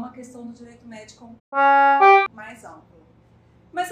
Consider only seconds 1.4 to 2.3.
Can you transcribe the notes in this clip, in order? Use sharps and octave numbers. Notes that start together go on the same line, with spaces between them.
C#4
G4